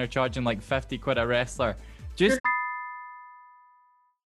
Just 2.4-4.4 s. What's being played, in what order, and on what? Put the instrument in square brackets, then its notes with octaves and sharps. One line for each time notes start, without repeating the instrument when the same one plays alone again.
[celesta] B5 D#6 A6 C7